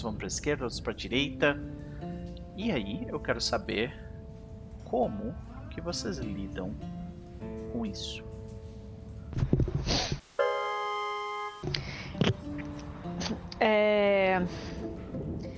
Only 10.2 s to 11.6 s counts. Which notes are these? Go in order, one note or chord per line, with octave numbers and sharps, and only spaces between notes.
G#4 B4 C#5 D#5 C6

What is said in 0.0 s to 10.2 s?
vão para esquerda, outros para direita. E aí eu quero saber como que vocês lidam com isso.